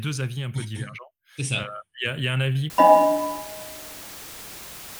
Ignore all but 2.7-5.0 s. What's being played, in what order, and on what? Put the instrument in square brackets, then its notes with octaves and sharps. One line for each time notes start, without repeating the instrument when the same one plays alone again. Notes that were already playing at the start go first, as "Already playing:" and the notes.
[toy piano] D4 D#5 B5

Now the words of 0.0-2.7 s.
deux avis un peu divergents. C'est ça. Il y, a, y, a, un avis.